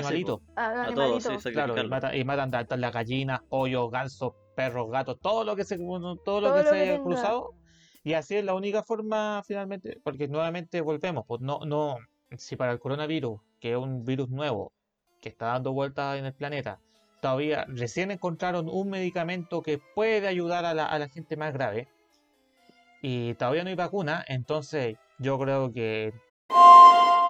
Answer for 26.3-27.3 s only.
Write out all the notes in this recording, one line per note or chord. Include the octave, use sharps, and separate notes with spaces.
F5 C6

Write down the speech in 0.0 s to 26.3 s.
animalitos. a los A todos, sí, Claro, y matan, y matan tanto las gallinas, pollos, gansos, perros, gatos, todo lo que se, todo lo Todo que lo se que haya tenga. cruzado. Y así es la única forma finalmente, porque nuevamente volvemos, pues no, no, si para el coronavirus, que es un virus nuevo, que está dando vueltas en el planeta, todavía recién encontraron un medicamento que puede ayudar a la, a la gente más grave, y todavía no hay vacuna, entonces yo creo que